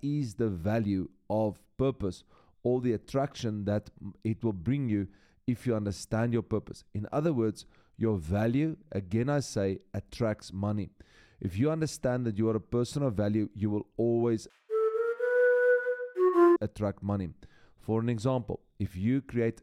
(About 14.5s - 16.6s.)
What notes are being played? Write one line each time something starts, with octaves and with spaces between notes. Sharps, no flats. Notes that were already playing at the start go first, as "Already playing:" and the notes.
A4
A#4
B4
F#4
F4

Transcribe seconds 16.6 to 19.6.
attract money. For an example, if you create